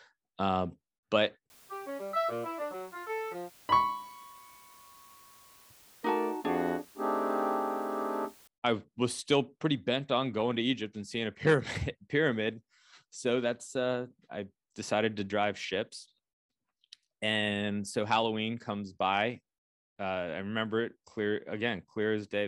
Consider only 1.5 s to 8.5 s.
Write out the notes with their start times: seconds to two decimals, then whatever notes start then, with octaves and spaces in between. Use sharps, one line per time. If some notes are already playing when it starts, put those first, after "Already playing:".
1.70 G4
1.87 C#4
1.99 G3
2.13 E5
2.29 A#2
2.43 E4
2.58 D4
2.71 F#3
2.93 F4
3.07 A4
3.32 F3
3.69 B5 C#6
6.04 A3 D#4 F#4 A#4 D5 A5
6.45 F2 D4 F#4 G#4
6.97 A3 C4 D4 D#4 G4 G#4